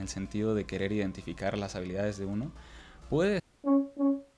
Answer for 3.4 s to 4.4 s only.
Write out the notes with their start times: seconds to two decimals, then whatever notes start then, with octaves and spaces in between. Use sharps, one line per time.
3.65 C#4
3.98 C#4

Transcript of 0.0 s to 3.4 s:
el sentido de querer identificar las habilidades de uno. Puede